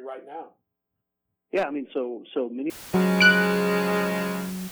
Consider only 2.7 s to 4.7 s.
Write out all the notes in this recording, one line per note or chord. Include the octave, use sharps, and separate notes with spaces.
C#3 F3 F#3 G#3
F#6 D7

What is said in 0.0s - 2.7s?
right now? Yeah, I mean, so so many